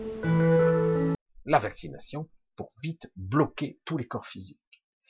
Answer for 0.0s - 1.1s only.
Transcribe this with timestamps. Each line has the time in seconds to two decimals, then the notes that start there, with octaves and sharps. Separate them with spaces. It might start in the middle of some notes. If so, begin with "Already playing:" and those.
Already playing: A3
0.23 E3 B4
0.40 B4
0.59 E3 A4
0.95 C#4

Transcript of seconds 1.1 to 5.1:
la vaccination pour vite bloquer tous les corps physiques.